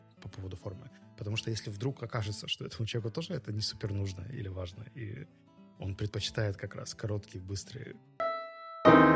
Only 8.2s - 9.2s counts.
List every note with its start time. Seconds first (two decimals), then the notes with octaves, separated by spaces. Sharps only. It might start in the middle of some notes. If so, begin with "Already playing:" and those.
Already playing: E5
8.85 D#2 C#3 E3 C4 D#4 D#5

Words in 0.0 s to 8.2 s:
по поводу формы. Потому что если вдруг окажется, что этому человеку тоже это не супер нужно или важно, и он предпочитает как раз короткие, быстрые